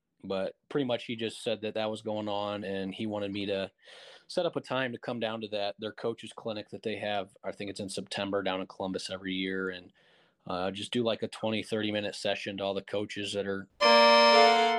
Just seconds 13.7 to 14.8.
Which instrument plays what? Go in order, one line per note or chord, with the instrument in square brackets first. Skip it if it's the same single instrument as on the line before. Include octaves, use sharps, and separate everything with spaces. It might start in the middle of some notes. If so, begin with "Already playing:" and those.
[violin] A#3 C6 [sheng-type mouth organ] D5
[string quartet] A4 F5 F#5